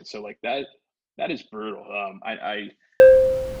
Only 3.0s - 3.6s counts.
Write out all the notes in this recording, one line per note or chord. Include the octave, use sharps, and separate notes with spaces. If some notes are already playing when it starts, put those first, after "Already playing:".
Already playing: C5